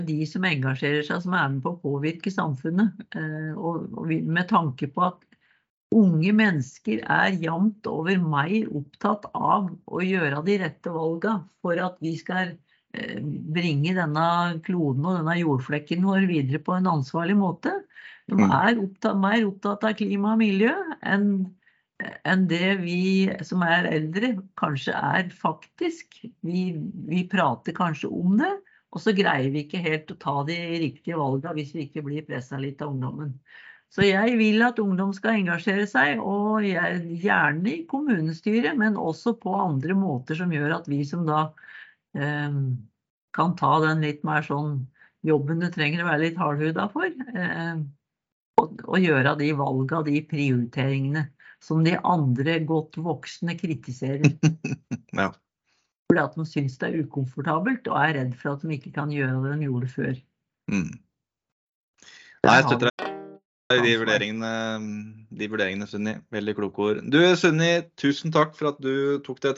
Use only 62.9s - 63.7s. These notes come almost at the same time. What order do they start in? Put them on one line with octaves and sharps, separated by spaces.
F#3 D#3 G3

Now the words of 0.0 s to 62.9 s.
de som engasjerer seg, som er med på å påvirke samfunnet. Og, og med tanke på at unge mennesker er jevnt over mer opptatt av å gjøre de rette valga for at vi skal eh, bringe denne kloden og denne jordflekken vår videre på en ansvarlig måte. De Mm. er opptatt, mer opptatt av klima og miljø enn enn det vi som er eldre kanskje er faktisk. Vi, vi prater kanskje om det, og så greier vi ikke helt å ta de riktige valgene hvis vi ikke blir pressa litt av ungdommen. Så jeg vil at ungdom skal engasjere seg, og gjerne i kommunestyret, men også på andre måter som gjør at vi som da eh, kan ta den litt mer sånn jobben du trenger å være litt hardhuda for. Eh, og, og gjøre de valga, de prioriteringene som de andre godt voksne kritiserer. Ja. Fordi at de syns det er ukomfortabelt og er redd for at de ikke kan gjøre det de gjorde før. Mm. Nei, jeg støtter